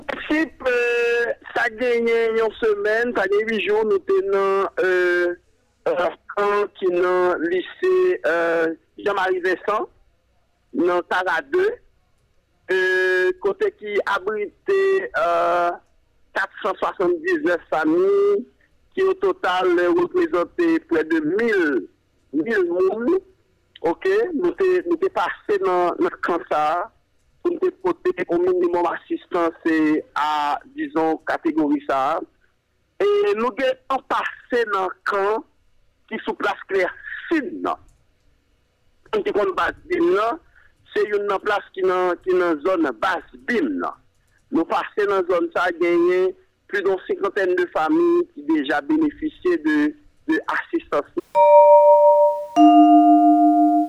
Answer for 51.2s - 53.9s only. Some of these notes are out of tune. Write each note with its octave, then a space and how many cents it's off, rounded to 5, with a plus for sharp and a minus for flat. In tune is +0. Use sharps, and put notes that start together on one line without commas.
D5 +5 A#5 +10
D#4 -45 F5 +0